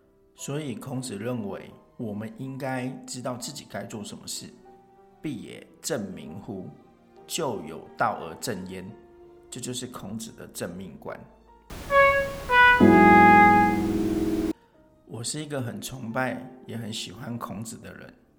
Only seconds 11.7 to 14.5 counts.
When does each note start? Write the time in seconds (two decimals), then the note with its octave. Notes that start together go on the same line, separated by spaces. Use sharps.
11.91 C#5
12.50 B4
12.80 G#2 F#3 B3 E4 G#4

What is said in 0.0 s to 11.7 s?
所以，孔子认为我们应该知道自己该做什么事。必也正明乎？就有道而正焉。这就是孔子的正命观。